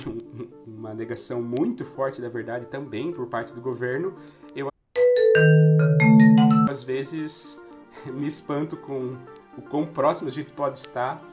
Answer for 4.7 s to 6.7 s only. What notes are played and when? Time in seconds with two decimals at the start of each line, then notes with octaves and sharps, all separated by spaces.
4.96 B4
5.16 A4
5.35 D#3
5.79 C#3
6.00 A3
6.20 A#6
6.38 F#5
6.51 E6